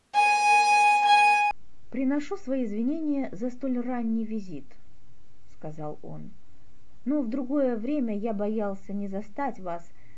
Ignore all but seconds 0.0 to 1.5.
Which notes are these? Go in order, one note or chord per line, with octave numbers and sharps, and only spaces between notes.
G#5
G#5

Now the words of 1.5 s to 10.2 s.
«Приношу свои извинения за столь ранний визит»,— сказал он. «Но в другое время я боялся не застать вас,